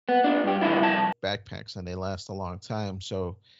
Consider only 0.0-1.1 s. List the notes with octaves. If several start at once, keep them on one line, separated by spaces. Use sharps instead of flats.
B3
D4 F4
G2 G4
A#2 D#3 E3 G3 E4 F4
C2 F2 A5